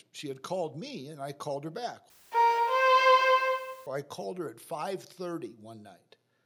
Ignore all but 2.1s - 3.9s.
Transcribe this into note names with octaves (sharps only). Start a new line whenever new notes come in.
A#4
C5